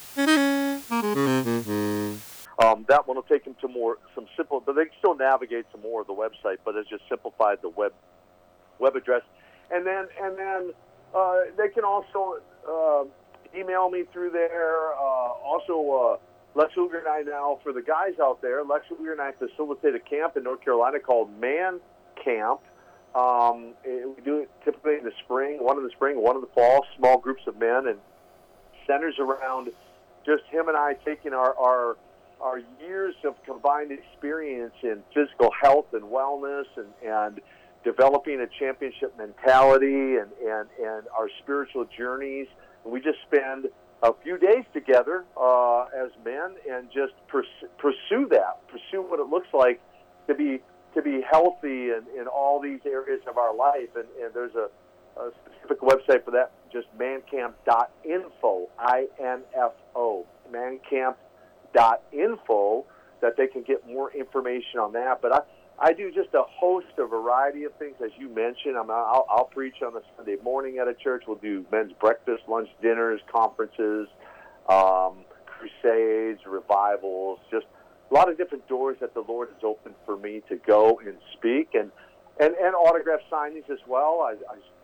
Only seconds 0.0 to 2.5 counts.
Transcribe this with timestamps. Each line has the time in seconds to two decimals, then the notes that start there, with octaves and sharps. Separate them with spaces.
0.18 C#4
0.27 D#4
0.37 C#4
0.91 A#3
1.03 G#3
1.15 C#3
1.27 C3
1.45 A#2
1.64 G#2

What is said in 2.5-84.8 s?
Um, that one will take them to more some simple, but they can still navigate some more of the website. But it's just simplified the web web address, and then and then uh, they can also uh, email me through there. Uh, also, uh, Lex Luger and I now for the guys out there. Lex Luger and I facilitate a camp in North Carolina called Man Camp. Um, eh, we do it typically in the spring, one in the spring, one in the fall. Small groups of men and centers around just him and I taking our our our years of combined experience in physical health and wellness and and developing a championship mentality and and and our spiritual journeys. And we just spend a few days together uh, as men and just pursue, pursue that, pursue what it looks like to be to be healthy in, in all these areas of our life. And, and there's a, a specific website for that, just mancamp.info, I-N-F-O, mancamp.info, that they can get more information on that. But I, I do just a host, a variety of things, as you mentioned. I'm, I'll, I'll preach on a Sunday morning at a church. We'll do men's breakfast, lunch, dinners, conferences, um, crusades revivals, just a lot of different doors that the Lord has opened for me to go and speak, and and, and autograph signings as well. I, I